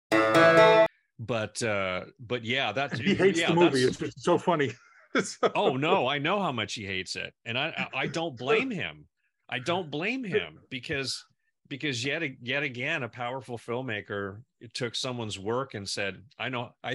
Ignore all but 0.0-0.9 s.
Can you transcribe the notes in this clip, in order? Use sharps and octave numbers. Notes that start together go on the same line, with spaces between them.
A2
E3
A3